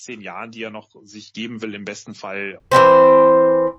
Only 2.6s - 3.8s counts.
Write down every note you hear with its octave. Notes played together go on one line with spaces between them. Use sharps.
E3 F#3 C4 C5